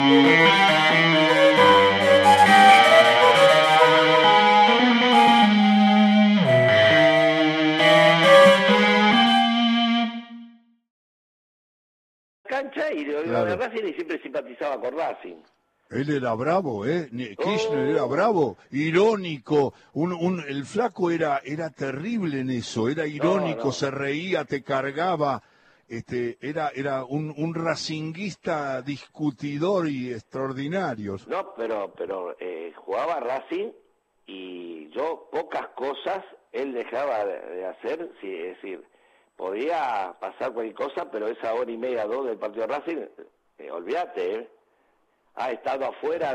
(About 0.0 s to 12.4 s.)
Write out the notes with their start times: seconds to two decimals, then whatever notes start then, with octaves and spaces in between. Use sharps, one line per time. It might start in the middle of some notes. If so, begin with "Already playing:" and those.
Already playing: C#3
0.09 A#4
0.23 E3 A#4
0.39 B4
0.45 G3
0.53 G5
0.68 D#3 D#5
0.91 E3
1.12 D#3 D#5
1.28 B4
1.34 C#5
1.57 G2 B4
2.01 C#5
2.24 G#5
2.38 G#5
2.46 G#2 G5
2.68 A#2
2.84 D#5
2.90 E5
3.05 D#5
3.20 B4
3.35 D#3 C#5
3.49 D#5
3.64 G5
3.79 B4
4.24 G#3
4.68 A#3
4.79 B3
4.90 A#3
5.01 B3
5.12 A#3 G#5
5.28 A#3
5.42 G#3
5.57 G5
6.46 B2 E5
6.68 G#2
6.90 D#3
7.79 E3 D#5
8.24 G3 C#5
8.46 G3
8.68 G#3 B4
9.12 A#3 G5
9.27 G5